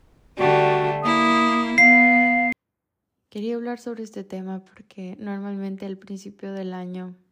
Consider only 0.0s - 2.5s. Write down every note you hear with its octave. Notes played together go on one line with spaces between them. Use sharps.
D3 G3 A3 F#4
A#3 E4 D#6
B3 F5 C7